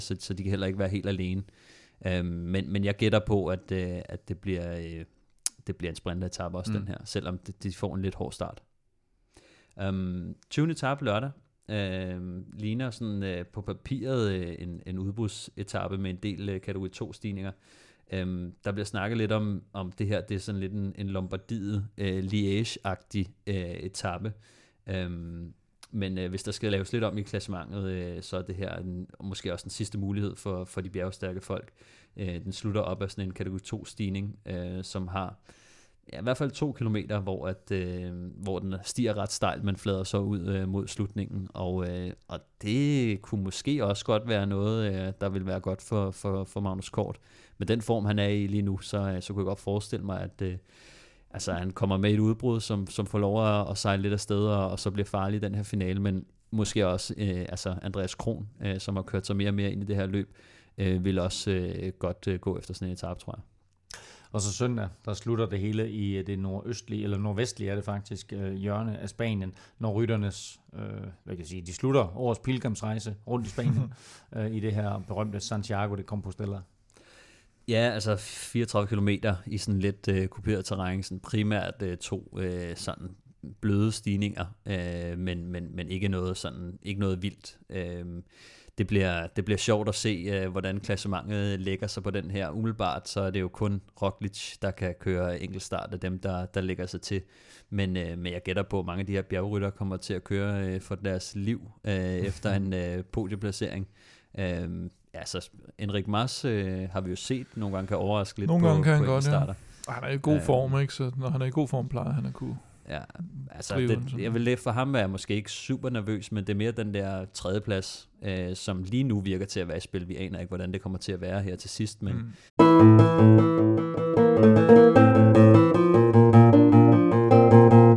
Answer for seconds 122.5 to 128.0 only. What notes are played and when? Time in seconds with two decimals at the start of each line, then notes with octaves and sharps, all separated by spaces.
122.59 E3 E4
122.79 A2
122.99 E3
123.18 A2
123.38 E3
123.58 A2
123.77 E3
123.97 E3
124.17 E3 A#3
124.37 A2
124.43 A3
124.56 E3
124.69 A#3
124.76 E3
124.95 A2 C4
125.15 A2
125.35 A2
125.54 E3
125.74 F3
125.94 A#2
126.13 A#2
126.33 A#2
126.53 A#2 D4
126.72 A#2
126.92 F3
127.11 A#2
127.31 A#2 C4
127.51 A#2
127.71 A#2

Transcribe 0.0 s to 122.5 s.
så, så de kan heller ikke være helt alene. Øh, men, men jeg gætter på, at, øh, at det bliver... Øh, det bliver en sprinteretappe også, mm. den her, selvom de, får en lidt hård start. Um, 20. etape lørdag, uh, ligner sådan uh, på papiret uh, en, en udbudsetappe med en del uh, kategori 2 stigninger. Øhm, der bliver snakket lidt om, om det her, det er sådan lidt en, en Lombardiet øh, Liège-agtig øh, etape. Øhm, men øh, hvis der skal laves lidt om i klassementet, øh, så er det her en, måske også den sidste mulighed for, for de bjergstærke folk. Øh, den slutter op af sådan en kategori 2 stigning, øh, som har ja, i hvert fald to kilometer, hvor, at, øh, hvor den stiger ret stejlt, men flader så ud øh, mod slutningen. Og, øh, og det kunne måske også godt være noget, øh, der vil være godt for, for, for Magnus Kort. Med den form, han er i lige nu, så, øh, så kunne jeg godt forestille mig, at, øh, altså, han kommer med et udbrud, som, som får lov at, at sejle lidt af sted, og, og så bliver farlig i den her finale, men måske også øh, altså Andreas Kron, øh, som har kørt sig mere og mere ind i det her løb, øh, vil også øh, godt øh, gå efter sådan en etape, tror jeg. Og så søndag, der slutter det hele i øh, det nordøstlige, eller nordvestlige er det faktisk, øh, hjørne af Spanien, når rytternes, øh, hvad kan jeg sige, de slutter årets pilgrimsrejse rundt i Spanien, øh, i det her berømte Santiago de Compostela. Ja, altså 34 km i sådan lidt øh, kuperet terræn, sådan primært øh, to øh, sådan bløde stigninger, øh, men, men, men ikke noget sådan ikke noget vildt. Øh, det bliver, det bliver sjovt at se, øh, hvordan klassementet lægger sig på den her. Umiddelbart så er det jo kun Roglic, der kan køre enkeltstart af dem, der, der lægger sig til. Men, øh, men jeg gætter på, at mange af de her bjergrytter kommer til at køre øh, for deres liv øh, efter en øh, podieplacering. Øh, ja, så Enrik Mars øh, har vi jo set nogle gange kan overraske lidt nogle på, gange kan på han godt. Ja. Han er i god form, ikke? Så når han er i god form, plejer han at kunne Ja, altså det, jeg vil lidt for ham være måske ikke super nervøs, men det er mere den der tredjeplads, øh, som lige nu virker til at være i spil. Vi aner ikke, hvordan det kommer til at være her til sidst, men, mm.